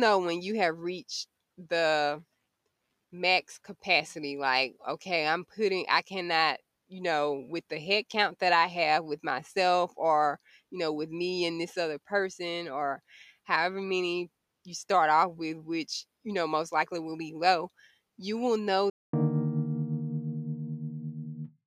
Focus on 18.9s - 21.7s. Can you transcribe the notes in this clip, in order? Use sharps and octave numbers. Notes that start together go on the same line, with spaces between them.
D3 D#3 A#3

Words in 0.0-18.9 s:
know when you have reached the max capacity. Like, okay, I'm putting, I cannot, you know, with the head count that I have with myself or, you know, with me and this other person or however many you start off with, which, you know, most likely will be low you will know